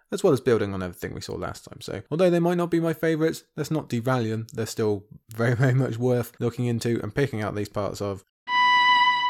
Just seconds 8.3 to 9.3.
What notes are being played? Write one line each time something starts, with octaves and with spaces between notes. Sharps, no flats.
B5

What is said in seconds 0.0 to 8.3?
As well as building on everything we saw last time. So, although they might not be my favourites, let's not devalue them. They're still very, very much worth looking into and picking out these parts of.